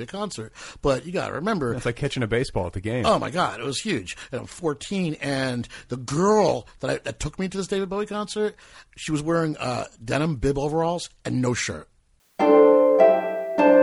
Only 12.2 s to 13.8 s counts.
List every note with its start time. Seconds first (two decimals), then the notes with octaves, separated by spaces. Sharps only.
12.39 D4 A4 C5 G5
12.99 G4 E5 G5
13.58 D4 C5 A5